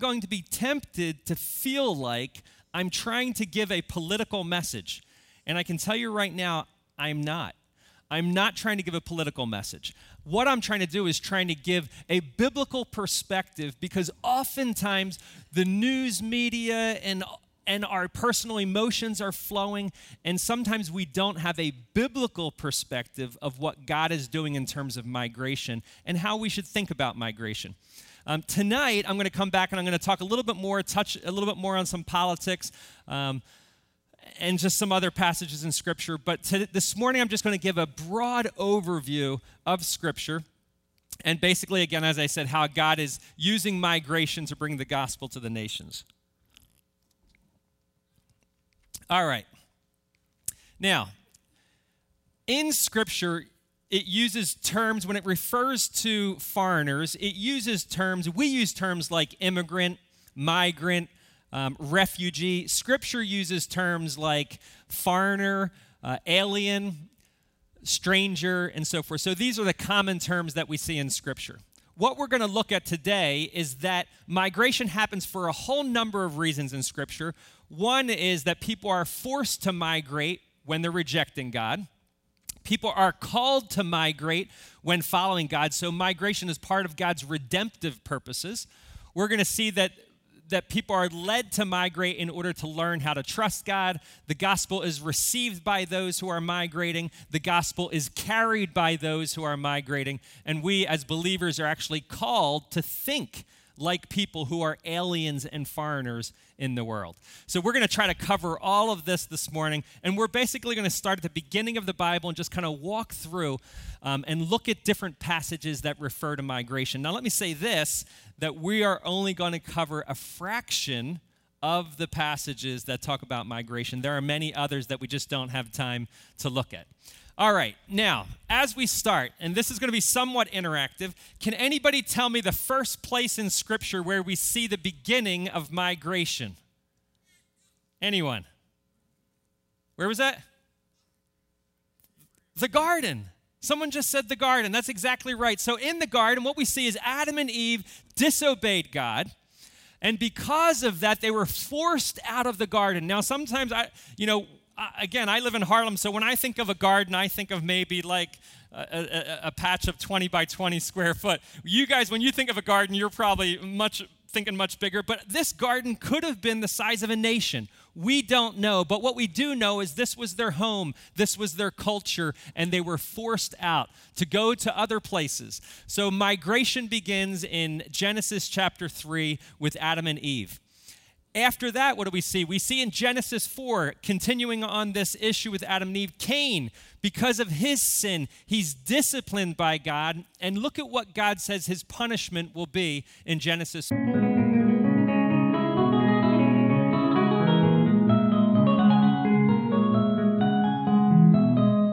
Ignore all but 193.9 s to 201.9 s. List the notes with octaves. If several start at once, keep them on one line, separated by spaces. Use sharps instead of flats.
A#2 C#4
B3
G#3
B3
A#2 A#3
A#3
G#3
B3
C#3 C#4
D#4
G#3 C#4
C#3 D#4
G#3 E4
B2 F#4
G#4
G#3
G#4
B2 E4
D#4
C#4
G#3
C#4
C#3 C#4
C#3 E4
E4
G#3 F#4
G#4
E3
A#4
A#2 G#4
G#3
A#2 E5
G#3 D#5
C#3 D#5
C#5
G#3 F#5
G#5
C#3 F#5
G#3 G#4
A#2 A#4
G#3 C#5
A#2 E5
G#3
C#3 F#5
C#3 G#5
G#3 F#5
E3
B2 E5
G#3 D#5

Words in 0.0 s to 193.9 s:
going to be tempted to feel like I'm trying to give a political message. And I can tell you right now, I'm not. I'm not trying to give a political message. What I'm trying to do is trying to give a biblical perspective because oftentimes the news media and and our personal emotions are flowing, and sometimes we don't have a biblical perspective of what God is doing in terms of migration and how we should think about migration. Um, tonight, I'm going to come back and I'm going to talk a little bit more, touch a little bit more on some politics. Um, and just some other passages in Scripture. But to, this morning, I'm just going to give a broad overview of Scripture. And basically, again, as I said, how God is using migration to bring the gospel to the nations. All right. Now, in Scripture, it uses terms, when it refers to foreigners, it uses terms, we use terms like immigrant, migrant, um, refugee. Scripture uses terms like foreigner, uh, alien, stranger, and so forth. So these are the common terms that we see in Scripture. What we're going to look at today is that migration happens for a whole number of reasons in Scripture. One is that people are forced to migrate when they're rejecting God. People are called to migrate when following God. So, migration is part of God's redemptive purposes. We're going to see that that people are led to migrate in order to learn how to trust God. The gospel is received by those who are migrating. The gospel is carried by those who are migrating. And we, as believers, are actually called to think like people who are aliens and foreigners in the world. So, we're going to try to cover all of this this morning, and we're basically going to start at the beginning of the Bible and just kind of walk through um, and look at different passages that refer to migration. Now, let me say this that we are only going to cover a fraction of the passages that talk about migration. There are many others that we just don't have time to look at. All right, now, as we start, and this is going to be somewhat interactive, can anybody tell me the first place in Scripture where we see the beginning of migration? Anyone? Where was that? The garden. Someone just said the garden. That's exactly right. So, in the garden, what we see is Adam and Eve disobeyed God. And because of that, they were forced out of the garden. Now, sometimes I, you know, again, I live in Harlem, so when I think of a garden, I think of maybe like a, a, a, patch of 20 by 20 square foot. You guys, when you think of a garden, you're probably much thinking much bigger, but this garden could have been the size of a nation. We don't know, but what we do know is this was their home, this was their culture, and they were forced out to go to other places. So migration begins in Genesis chapter 3 with Adam and Eve. After that, what do we see? We see in Genesis 4, continuing on this issue with Adam and Eve, Cain, because of his sin, he's disciplined by God. And look at what God says his punishment will be in Genesis